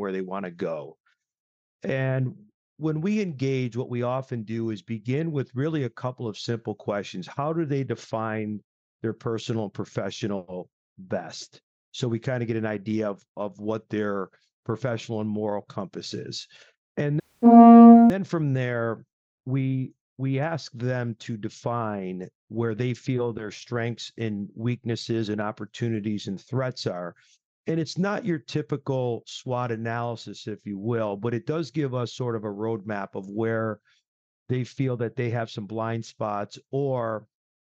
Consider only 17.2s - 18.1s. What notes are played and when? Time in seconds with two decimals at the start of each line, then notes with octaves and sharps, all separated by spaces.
17.45 A#3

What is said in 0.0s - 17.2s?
where they want to go. And when we engage, what we often do is begin with really a couple of simple questions. How do they define their personal and professional best? So we kind of get an idea of, of what their professional and moral compass is. And